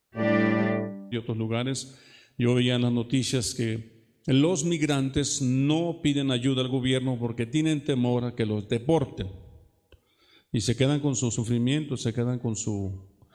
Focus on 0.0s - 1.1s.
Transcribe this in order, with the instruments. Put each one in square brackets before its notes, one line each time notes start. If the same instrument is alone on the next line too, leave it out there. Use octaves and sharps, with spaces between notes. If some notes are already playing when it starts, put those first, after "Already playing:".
[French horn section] A2 [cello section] G3 D4 G4 D5